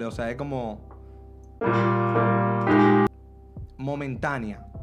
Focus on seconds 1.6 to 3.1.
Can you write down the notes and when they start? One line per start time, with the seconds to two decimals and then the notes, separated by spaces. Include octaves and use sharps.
1.61 A#2 G3 A#3
2.14 A#2 G3 A#3
2.67 A#2 G#3 D#4 G4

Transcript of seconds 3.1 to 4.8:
momentánea.